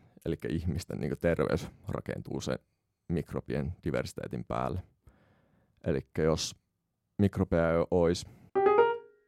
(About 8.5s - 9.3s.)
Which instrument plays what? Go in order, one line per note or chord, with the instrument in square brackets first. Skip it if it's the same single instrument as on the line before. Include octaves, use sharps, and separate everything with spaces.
[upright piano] G4
G#4
A#4